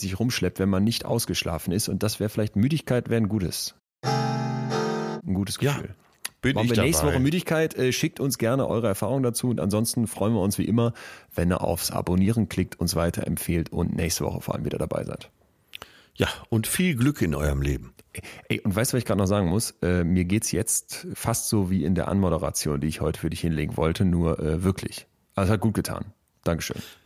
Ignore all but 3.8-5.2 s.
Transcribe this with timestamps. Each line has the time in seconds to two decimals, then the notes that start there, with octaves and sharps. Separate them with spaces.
4.04 C2 D#3 A3 G4 G#4 D#6
4.70 D3 D#3 F3 G3 A3 D#4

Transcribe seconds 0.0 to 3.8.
sich rumschleppt, wenn man nicht ausgeschlafen ist. Und das wäre vielleicht Müdigkeit, wäre ein gutes,